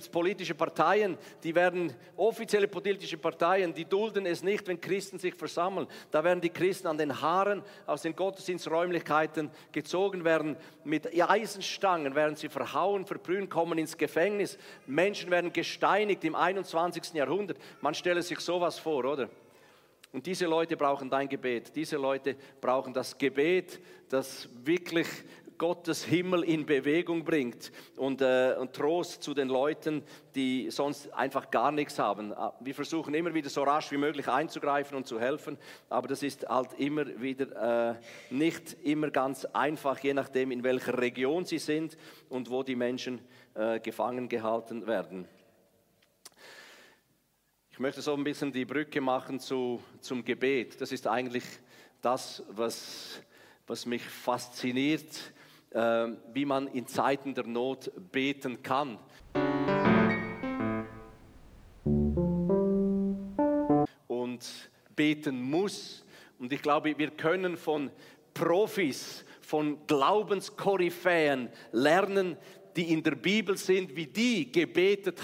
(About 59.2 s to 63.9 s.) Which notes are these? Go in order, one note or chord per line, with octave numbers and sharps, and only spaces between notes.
C#3 D4 F#4
D3 G3
C2 A2 F3 F#3 A3
A#6 C#7
C4
A2
D2
F3
G3
D4
D3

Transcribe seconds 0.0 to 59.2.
es politische Parteien, die werden, offizielle politische Parteien, die dulden es nicht, wenn Christen sich versammeln. Da werden die Christen an den Haaren aus den Gottesdiensträumlichkeiten gezogen werden, mit Eisenstangen werden sie verhauen, verbrühen, kommen ins Gefängnis. Menschen werden gesteinigt im 21. Jahrhundert. Man stelle sich sowas vor, oder? Und diese Leute brauchen dein Gebet. Diese Leute brauchen das Gebet, das wirklich Gottes Himmel in Bewegung bringt und, äh, und Trost zu den Leuten, die sonst einfach gar nichts haben. Ah, wir versuchen immer wieder so rasch wie möglich einzugreifen und zu helfen, aber das ist halt immer wieder äh, nicht immer ganz einfach, je nachdem, in welcher Region sie sind und wo die Menschen äh, gefangen gehalten werden. Ich möchte so ein bisschen die Brücke machen zu, zum Gebet. Das ist eigentlich das, was, was mich fasziniert wie man in Zeiten der Not beten kann